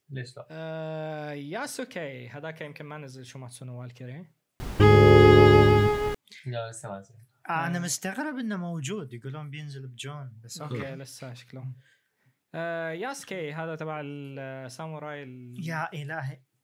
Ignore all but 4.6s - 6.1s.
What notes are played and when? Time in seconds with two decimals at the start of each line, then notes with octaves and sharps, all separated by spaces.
4.80 D2 G#2 G#4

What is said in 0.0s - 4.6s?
ليش لا؟ آه ياسوكي هذاك يمكن ما نزل شوماتسو نو والكيري